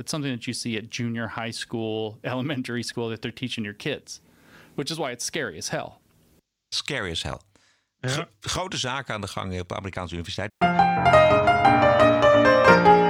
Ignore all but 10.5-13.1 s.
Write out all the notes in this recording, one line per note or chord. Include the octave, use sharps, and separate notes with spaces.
F3 F5
G5
F1
F5
D#5
G#2 D#5
F5
A#1 G5
D5
A#1 D#5
D5
A#1
C5
C5
F3 A#4
G#4